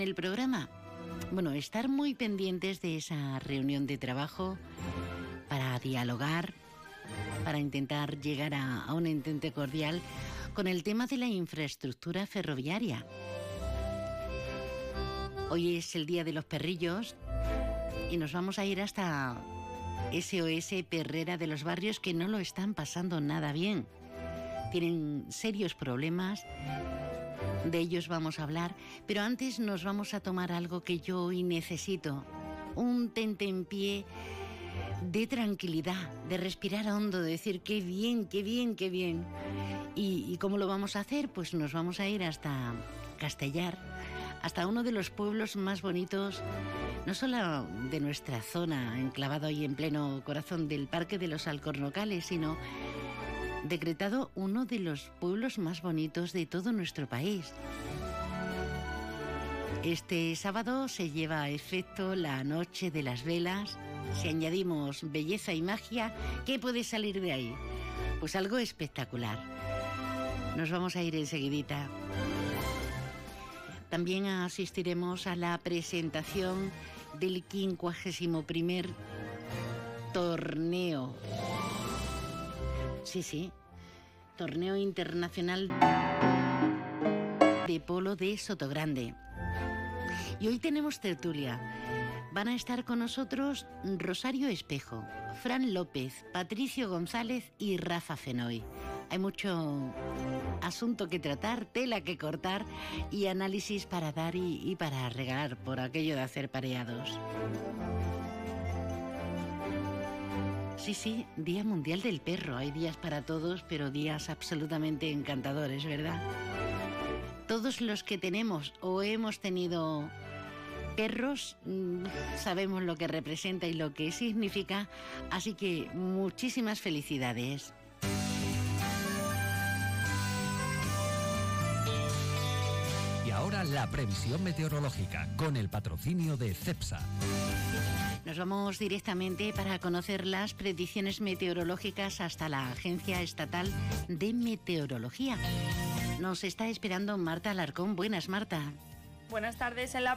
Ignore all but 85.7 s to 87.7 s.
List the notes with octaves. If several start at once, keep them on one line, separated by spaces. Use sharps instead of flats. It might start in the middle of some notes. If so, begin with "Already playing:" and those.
Already playing: E2 C3 F#3
E2 F#5 A5
C3 F#3
G#2
D#3 G#3
G#2 C#5 E5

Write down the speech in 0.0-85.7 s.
el programa? Bueno, estar muy pendientes de esa reunión de trabajo para dialogar, para intentar llegar a, un entente cordial con el tema de la infraestructura ferroviaria. Hoy es el Día de los Perrillos y nos vamos a ir hasta SOS Perrera de los barrios que no lo están pasando nada bien. Tienen serios problemas, de ellos vamos a hablar, pero antes nos vamos a tomar algo que yo hoy necesito, un pie de tranquilidad, de respirar hondo, de decir qué bien, qué bien, qué bien. ¿Y, y cómo lo vamos a hacer? Pues nos vamos a ir hasta Castellar hasta uno de los pueblos más bonitos, no solo de nuestra zona, enclavado ahí en pleno corazón del Parque de los Alcornocales, sino decretado uno de los pueblos más bonitos de todo nuestro país. Este sábado se lleva a efecto la Noche de las Velas. Si añadimos belleza y magia, ¿qué puede salir de ahí? Pues algo espectacular. Nos vamos a ir enseguidita. También asistiremos a la presentación del 51 torneo. Sí, sí, torneo internacional